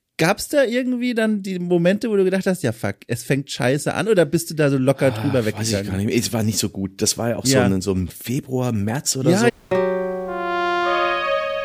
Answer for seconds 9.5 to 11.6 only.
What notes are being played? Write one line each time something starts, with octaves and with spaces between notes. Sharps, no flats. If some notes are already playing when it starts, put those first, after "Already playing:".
F#3 G4
F4
C#5 D#5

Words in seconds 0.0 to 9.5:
Gab's da irgendwie dann die Momente, wo du gedacht hast, ja fuck, es fängt scheiße an oder bist du da so locker ah, drüber weggegangen? Weiß ich gar nicht. Es war nicht so gut. Das war ja auch ja. so, in so im Februar, März oder ja, sowas.